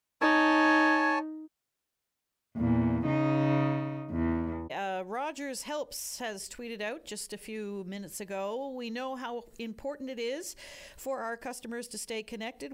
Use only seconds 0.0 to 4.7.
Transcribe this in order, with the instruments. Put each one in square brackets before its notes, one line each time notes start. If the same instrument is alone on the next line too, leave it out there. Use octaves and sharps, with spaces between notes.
[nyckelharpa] D#4 [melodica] C#5 G#5 A5
[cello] E2 A#2
C#3 D#4
E2